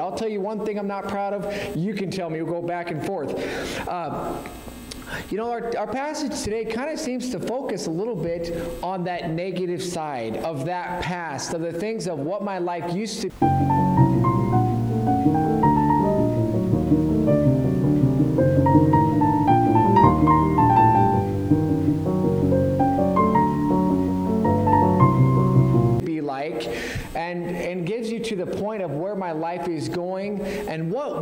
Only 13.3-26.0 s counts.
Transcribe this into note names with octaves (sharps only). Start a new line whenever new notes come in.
F#1 G5
F#2
A5
F#3
C2 A#5
A#2
C6
G3
A#1 F#5
A#2
A3
F#2 F#5
D#3
G5
A3
D2 A#5
D3 A5
A#5
G3 D#5
A#1
A2
F#3
D#2
D#3
A3
D2 D5
C3
F#3
D2
C3
D#3
F#1 C5
F#2
A#5
D#3
A1 A#5
G2
A5
D3
A#1 G5
A2
A5
G3
A#5
D#2 C6
D#3
C6
A#5
G3
A#1 A5
G5
A2 A5
G3 G5
G1
G2
D#3
F#2
D#3
F#3
F#1 A#4
F#2
C5
F#3
F#2 G5
F#3 D5
A3 C6
D2 A#5
D3
F#3
F#2
F#3
A3
G1 A#5
G2 A5
A#5
F#3
C2 C6
C3
F#3
C2
A#2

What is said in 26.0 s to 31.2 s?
be like, and, and gives you to the point of where my life is going and what